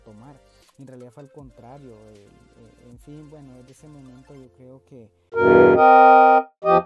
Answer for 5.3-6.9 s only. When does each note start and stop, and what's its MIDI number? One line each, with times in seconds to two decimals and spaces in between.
5.34 5.75 40
5.34 5.75 43
5.34 5.75 47
5.34 5.75 70
5.75 6.38 60
5.75 6.38 70
5.75 6.38 75
6.64 6.77 40
6.64 6.77 53
6.64 6.77 67
6.64 6.77 75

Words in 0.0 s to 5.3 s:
tomar. En realidad fue al contrario. Eh, en fin, bueno, desde ese momento yo creo que